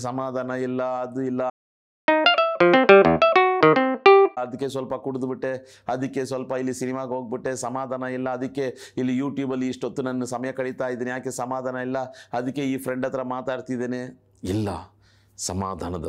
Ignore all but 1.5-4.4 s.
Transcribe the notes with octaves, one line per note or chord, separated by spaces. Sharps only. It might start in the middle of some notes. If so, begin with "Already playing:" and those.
D#4
F5
E5
F3
C4
G3
E2
E5
F#4
D#3
C4
G4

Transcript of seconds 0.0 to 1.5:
ಸಮಾಧಾನ ಇಲ್ಲ, ಅದು ಇಲ್ಲ,